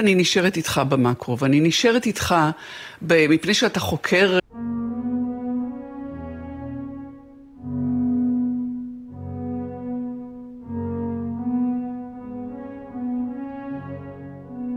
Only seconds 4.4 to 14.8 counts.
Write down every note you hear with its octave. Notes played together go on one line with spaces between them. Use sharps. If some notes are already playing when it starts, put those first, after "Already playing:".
F#2 C#3 A#3
B3
B3
C#4
E2 B2
F#2 C#3 B3
F#2 C#3 B3
F#2 C#3 A#3
B3
G#2 B3
C#4
B3
C#4
F#2 C#3
B3